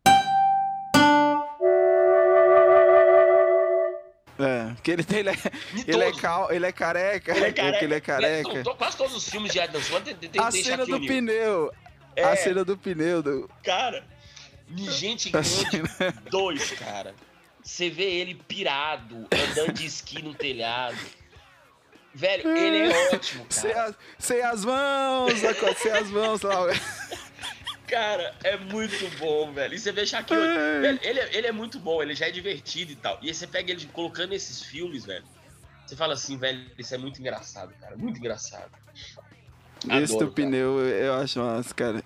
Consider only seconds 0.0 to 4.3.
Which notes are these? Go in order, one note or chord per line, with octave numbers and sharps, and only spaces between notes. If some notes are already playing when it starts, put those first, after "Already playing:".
G5
D4
F#4 D5 E5